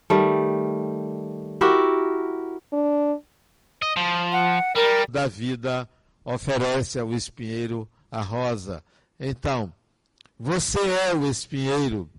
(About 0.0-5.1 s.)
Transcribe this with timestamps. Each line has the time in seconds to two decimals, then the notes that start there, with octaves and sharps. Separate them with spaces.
0.10 D#3 G3 A3
1.61 E4 F#4 G4 A#4
2.73 D4
3.82 D#5
3.97 F3
4.32 F#5
4.76 G3 A#4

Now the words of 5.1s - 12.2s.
da vida oferece ao espinheiro a rosa. Então, você é o espinheiro,